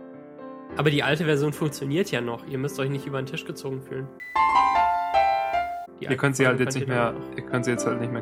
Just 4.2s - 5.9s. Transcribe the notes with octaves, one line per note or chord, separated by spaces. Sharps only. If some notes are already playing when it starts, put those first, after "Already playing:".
Already playing: B6
A5 C6
C6
G5 B5
F5 A5
E5 G5
F5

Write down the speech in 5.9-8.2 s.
Die Ihr könnt sie halt jetzt nicht mehr, ihr könnt sie jetzt halt nicht mehr